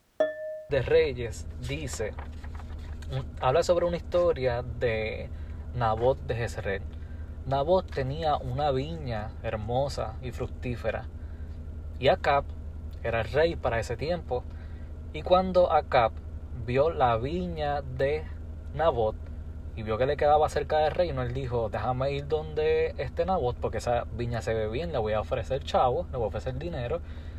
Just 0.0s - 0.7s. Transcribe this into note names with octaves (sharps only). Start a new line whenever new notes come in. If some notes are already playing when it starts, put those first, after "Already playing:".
D#5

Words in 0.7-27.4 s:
Reyes dice, habla sobre una historia de Nabot de Jezreel. Nabot tenía una viña hermosa y fructífera. Y Acab era el rey para ese tiempo. Y cuando Acab vio la viña de Nabot y vio que le quedaba cerca del reino, él dijo, déjame ir donde esté Nabot, porque esa viña se ve bien, le voy a ofrecer chavo, le voy a ofrecer dinero,